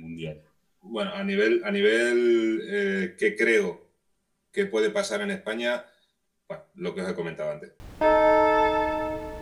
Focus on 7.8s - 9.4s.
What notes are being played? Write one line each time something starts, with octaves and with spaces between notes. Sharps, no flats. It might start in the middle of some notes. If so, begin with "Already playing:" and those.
D#4 A4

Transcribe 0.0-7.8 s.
mundial? Bueno, a nivel, a nivel eh, que creo que puede pasar en España, bueno, lo que os he comentado antes.